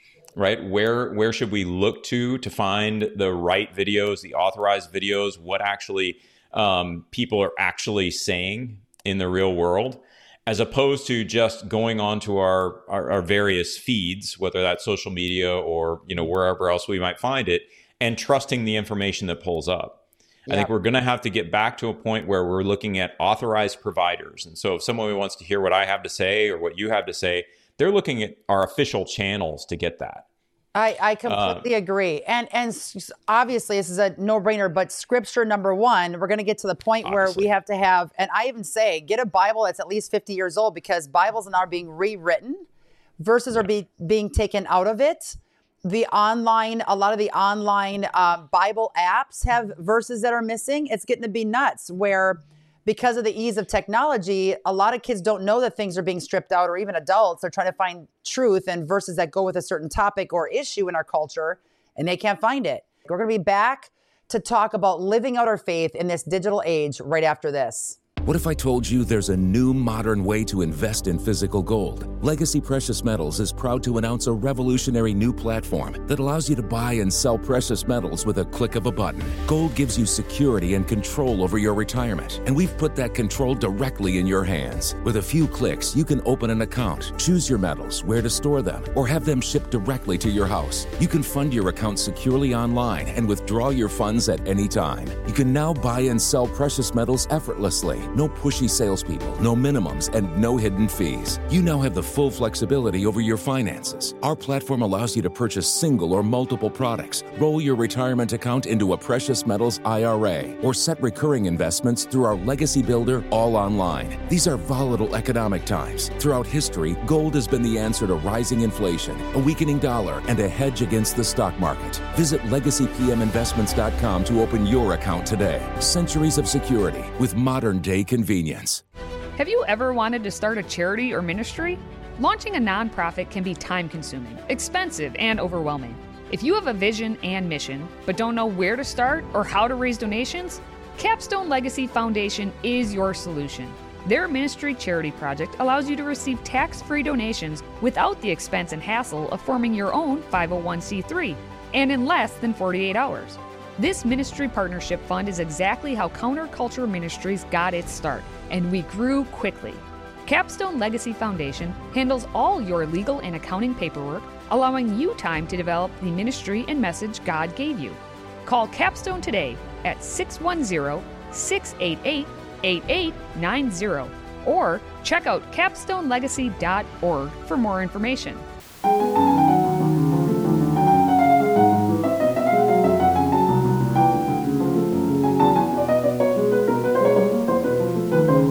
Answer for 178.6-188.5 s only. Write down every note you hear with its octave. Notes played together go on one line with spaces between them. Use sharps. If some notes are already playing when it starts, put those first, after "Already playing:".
G#3 G5
B3 G#5
F#2 A5
G#5
D#3
G5
F#3 F#5
D#2
D#2
C#3
F3
A3
D#2
D3
F#3 G5
G5
F#2
G5
F#2 F#5
F5
C#3
F5
G#3 F5
G#2 F#5
G#2
E3
C4 E5
B2 D#5
B2 E5
F5
G#3
F#5
F#3 F5
F2 E5
F2 F#5
C#3 G#5
F#3 A5
C2
C2
A#2
E3 G5
D2
D2
C#3
F3
A3
F#2
C#3
F#3 G#5
E2 A5
E2 G#5
B2
D5
B3 D#5
B2 D5
B2 C#5
G#3
B3 B4
B2 A#4
B2 B4
C5
G#3 C#5
G3 C#5
A#3
E2 C5
B2 B4
F3
A3
D#2 B4
C#3 C5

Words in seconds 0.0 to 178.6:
Right. Where where should we look to to find the right videos, the authorized videos, what actually um, people are actually saying in the real world, as opposed to just going onto our, our our various feeds, whether that's social media or you know wherever else we might find it, and trusting the information that pulls up. I think we're going to have to get back to a point where we're looking at authorized providers. And so if someone wants to hear what I have to say or what you have to say, they're looking at our official channels to get that. I, I completely uh, agree. And and obviously this is a no-brainer, but scripture number one, we're gonna get to the point where we have to have, and I even say, get a Bible that's at least 50 years old because Bibles are now being rewritten. Verses are be, being taken out of it. The online, a lot of the online uh, Bible apps have verses that are missing. It's getting to be nuts where because of the ease of technology, a lot of kids don't know that things are being stripped out, or even adults are trying to find truth and verses that go with a certain topic or issue in our culture, and they can't find it. We're going to be back to talk about living out our faith in this digital age right after this. What if I told you there's a new modern way to invest in physical gold? Legacy Precious Metals is proud to announce a revolutionary new platform that allows you to buy and sell precious metals with a click of a button. Gold gives you security and control over your retirement, and we've put that control directly in your hands. With a few clicks, you can open an account, choose your metals, where to store them, or have them shipped directly to your house. You can fund your account securely online and withdraw your funds at any time. You can now buy and sell precious metals effortlessly No pushy salespeople, no minimums, and no hidden fees. You now have the full flexibility over your finances. Our platform allows you to purchase single or multiple products, roll your retirement account into a precious metals IRA, or set recurring investments through our Legacy Builder all online. These are volatile economic times. Throughout history, gold has been the answer to rising inflation, a weakening dollar, and a hedge against the stock market. Visit legacypminvestments.com to open your account today. Centuries of security with modern day convenience. Have you ever wanted to start a charity or ministry? Launching a nonprofit can be time consuming, expensive, and overwhelming. If you have a vision and mission, but don't know where to start or how to raise donations, Capstone Legacy Foundation is your solution. Their ministry charity project allows you to receive tax free donations without the expense and hassle of forming your own 501c3 and in less than 48 hours. This ministry partnership fund is exactly how Counterculture Ministries got its start, and we grew quickly. Capstone Legacy Foundation handles all your legal and accounting paperwork, allowing you time to develop the ministry and message God gave you. Call Capstone today at 610 688 8890 or check out capstonelegacy.org for more information.